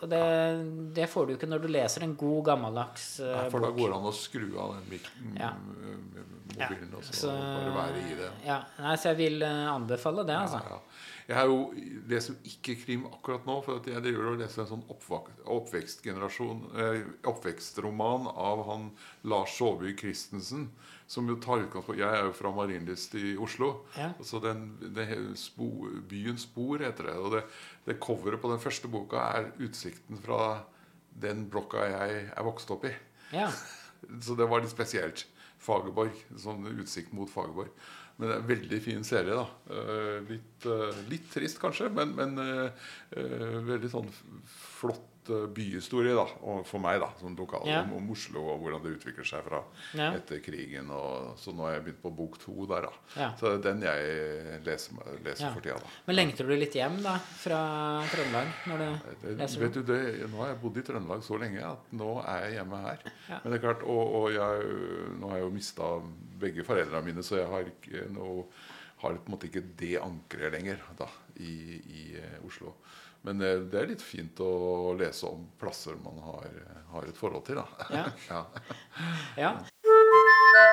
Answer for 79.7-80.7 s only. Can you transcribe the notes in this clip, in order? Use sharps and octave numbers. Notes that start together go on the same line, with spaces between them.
A4
C6
C6 A6
E5 F#6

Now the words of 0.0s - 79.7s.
Og det, det får du ikke når du leser en god, gammeldags Ja, uh, for da går det an å skru av den mik Ja. m- Ja, mobilen og så bare være i det. Ja, nei, så jeg vil eh, anbefale det, altså. Ja, ja. Jeg har jo leser jo ikke krim akkurat nå, for at jeg driver og leser en sånn oppvekstgenerasjon eh, Oppvekstroman av han Lars Saabye Christensen. Som jo tar utgangspunkt Jeg er jo fra Marienlyst i Oslo. Ja. Så den, den spo, Byens spor heter det. Og det, det coveret på den første boka er utsikten fra den blokka jeg er vokst opp i. Ja. Så det var litt spesielt. Fagerborg. Sånn utsikt mot Fagerborg. Men det er en veldig fin serie, da. Eh, litt, eh, litt trist, kanskje, men, men eh, veldig sånn flott byhistorie da, for meg, da, som lokal, Ja. om, om Oslo og hvordan det utvikler seg fra Ja. etter krigen. Og, så nå har jeg begynt på bok to der, da. Ja. Så det er den jeg leser, leser for tida, da. Men lengter du litt hjem da, fra Trøndelag? når du Det, leser vet du, det, Nå har jeg bodd i Trøndelag så lenge at nå er jeg hjemme her. Men det er klart, og, og jeg, nå har jeg jo mista begge foreldrene mine, så jeg har ikke noe har på en måte ikke det ankeret lenger da, i, i eh, Oslo. Men det, det er litt fint å lese om plasser man har, har et forhold til. Da. Ja. ja. Ja.